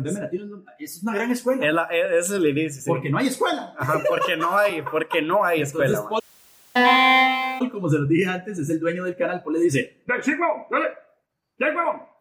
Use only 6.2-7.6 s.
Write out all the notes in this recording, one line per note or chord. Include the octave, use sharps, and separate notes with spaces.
B3
C4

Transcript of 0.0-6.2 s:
Ve Melatino es una- gran escuela. Es, la, es, es el inicio, sí. Porque no hay escuela. Ajá, porque no hay, porque no hay escuela. Entonces man.